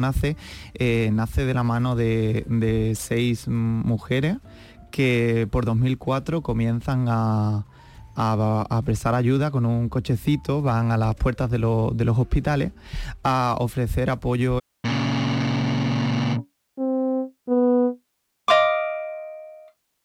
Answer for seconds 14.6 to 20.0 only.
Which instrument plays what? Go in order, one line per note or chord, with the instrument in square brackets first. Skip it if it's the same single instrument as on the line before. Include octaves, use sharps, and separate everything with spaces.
[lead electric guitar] A#2 C#3
[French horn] C4
B3
[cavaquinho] D#5 F5 C6 D6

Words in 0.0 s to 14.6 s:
nace. Eh, nace de la mano de, de seis mujeres que por 2004 comienzan a, a- a prestar ayuda con un cochecito, van a las puertas de, los- de los hospitales a ofrecer apoyo